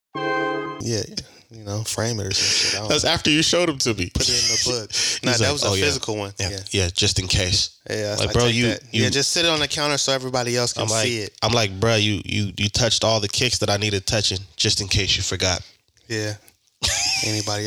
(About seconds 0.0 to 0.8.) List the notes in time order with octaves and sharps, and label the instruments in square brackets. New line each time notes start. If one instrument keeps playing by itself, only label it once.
[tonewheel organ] D3 E4 G#4 [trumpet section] C5 G5 C6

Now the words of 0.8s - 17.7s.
yeah, you know, frame it or some shit. I don't That's after you showed them to me. put it in the book. No, He's that like, was a "Oh, yeah. physical one. Yeah, Yeah. yeah, just in case. Yeah, Like, I bro, you- you- yeah, just sit it on the counter so everybody else can I'm like, see it. I'm like, bro, you you you touched all the kicks that I needed touching, just in case you forgot. Yeah. Anybody